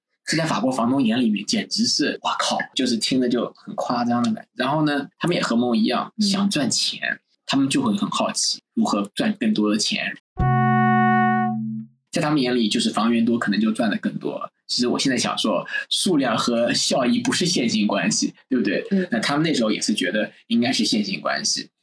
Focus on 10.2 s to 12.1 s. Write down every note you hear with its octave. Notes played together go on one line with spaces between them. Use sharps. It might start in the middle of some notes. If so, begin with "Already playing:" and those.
C3 A3 F#4